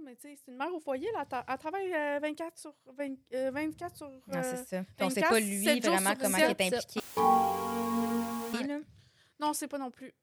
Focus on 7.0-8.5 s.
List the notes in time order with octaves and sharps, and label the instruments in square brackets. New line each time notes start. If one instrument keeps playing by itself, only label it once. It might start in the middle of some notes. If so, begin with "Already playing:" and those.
[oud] F#2 G4 [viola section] A#3 [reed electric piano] A4 [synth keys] G#5 B5 C#6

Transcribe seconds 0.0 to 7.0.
Mais tu sais, c'est une mère au foyer, là. Elle, travaille euh, 24 sur 20, euh, 24 sur. Non, euh, c'est ça. On sait 24, pas, lui, vraiment, comment il est impliqué.